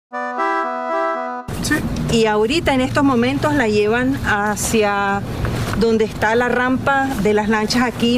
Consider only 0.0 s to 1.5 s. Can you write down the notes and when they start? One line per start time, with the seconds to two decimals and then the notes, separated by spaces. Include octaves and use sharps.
0.12 B3 D5
0.37 E4 G4 E5
0.64 B3
0.89 E4 G4
1.15 B3